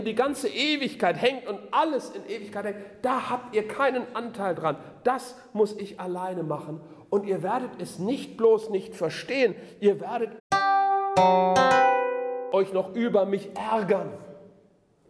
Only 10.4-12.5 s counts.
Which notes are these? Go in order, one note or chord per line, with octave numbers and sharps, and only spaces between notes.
G4
F#3
C4
B4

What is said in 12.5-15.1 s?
euch noch über mich ärgern.